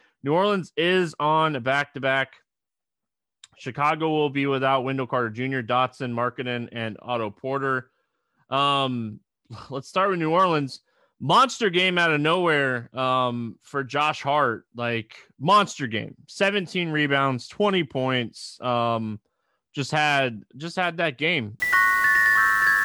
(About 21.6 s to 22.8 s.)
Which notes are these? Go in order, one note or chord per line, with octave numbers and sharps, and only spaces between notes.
B6
C#6 F#6 A#6
A6
A#6
A6
C#6 E6 G6
A6
G#6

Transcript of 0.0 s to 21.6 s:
New Orleans is on back to back. Chicago will be without Wendell Carter Jr., Dotson, Markkanen, and Otto Porter. Um, let's start with New Orleans. Monster game out of nowhere um, for Josh Hart. Like monster game, 17 rebounds, 20 points. Um, just had just had that game.